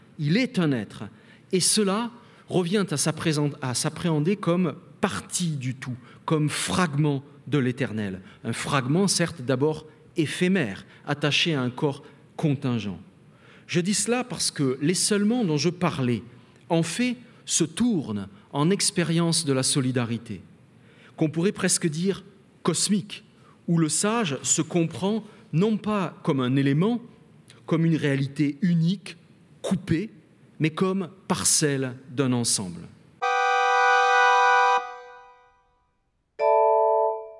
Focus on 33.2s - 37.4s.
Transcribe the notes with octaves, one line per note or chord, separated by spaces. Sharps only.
B4 F#5 G5 B5 D6 D#6
A4 D5 E5 A5 B5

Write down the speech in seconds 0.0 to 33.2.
il est un être. Et cela revient à s'appréhender comme partie du tout, comme fragment de l'éternel. Un fragment, certes, d'abord éphémère, attaché à un corps contingent. Je dis cela parce que les seulement dont je parlais, en fait, se tournent en expérience de la solidarité, qu'on pourrait presque dire cosmique, où le sage se comprend non pas comme un élément, comme une réalité unique, coupée, mais comme parcelle d'un ensemble.